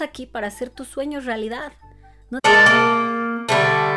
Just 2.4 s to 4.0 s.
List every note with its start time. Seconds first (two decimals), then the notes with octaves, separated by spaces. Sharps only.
2.44 G#3 A#3 A4 D5
2.66 A#3
3.49 D3 G3 A3